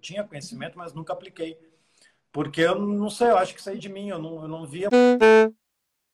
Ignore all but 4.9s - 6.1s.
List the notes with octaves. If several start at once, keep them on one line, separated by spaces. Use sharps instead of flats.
B3
A3